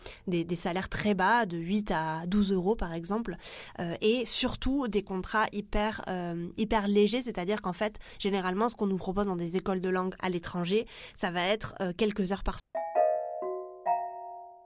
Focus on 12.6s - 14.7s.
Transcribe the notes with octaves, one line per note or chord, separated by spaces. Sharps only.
E5 G#5
A4 B4 C#5 D#5 F5 A5
F#4
E5 F5 G5 A#5